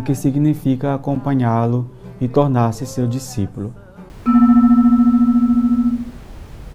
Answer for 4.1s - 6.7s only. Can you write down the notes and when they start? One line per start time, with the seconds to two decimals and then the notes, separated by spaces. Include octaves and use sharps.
4.26 A#3 B3 E6